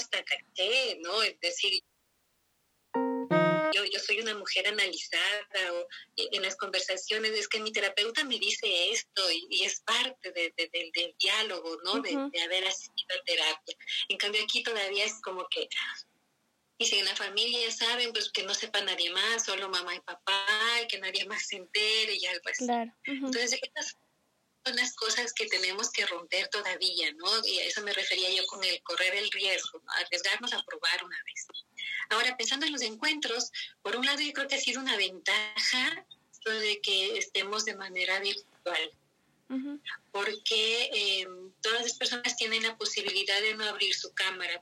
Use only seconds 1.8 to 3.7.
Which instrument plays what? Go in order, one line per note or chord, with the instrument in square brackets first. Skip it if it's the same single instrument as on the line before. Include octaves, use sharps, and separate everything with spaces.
[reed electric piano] C4 A#4 A#5
[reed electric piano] D#3 F3 [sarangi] D#4